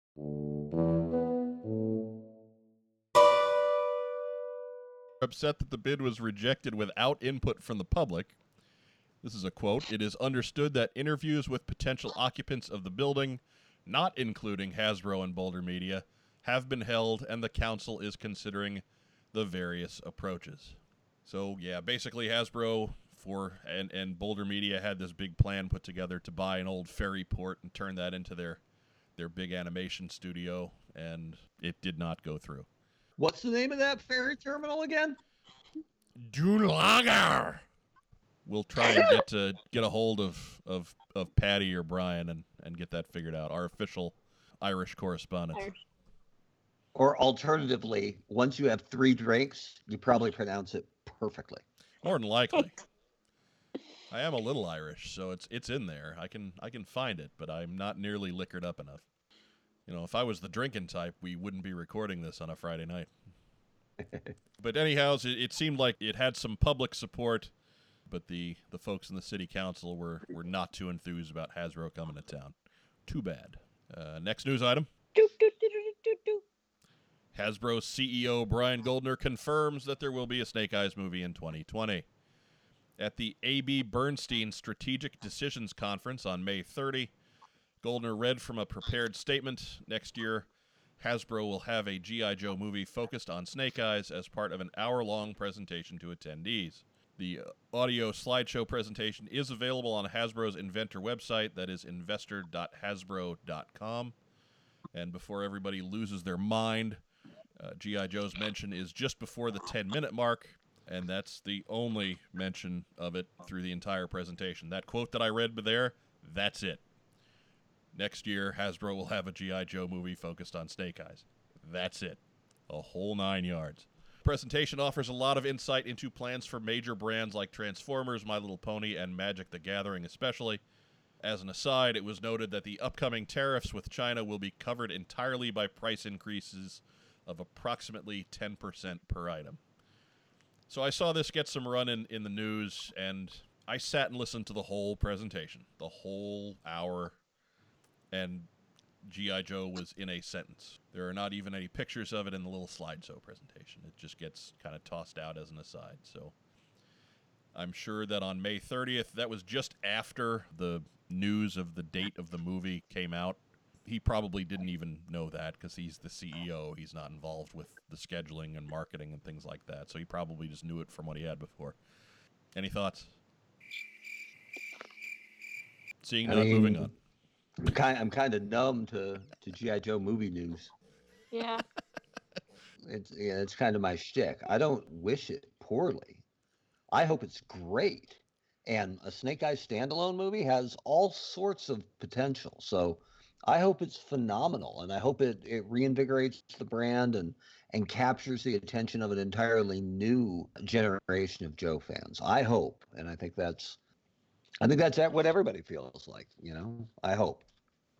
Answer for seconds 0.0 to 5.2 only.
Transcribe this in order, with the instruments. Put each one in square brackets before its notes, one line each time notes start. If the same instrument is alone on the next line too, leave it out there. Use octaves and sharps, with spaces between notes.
[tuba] D2
E2
B3
A2
[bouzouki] B4 D5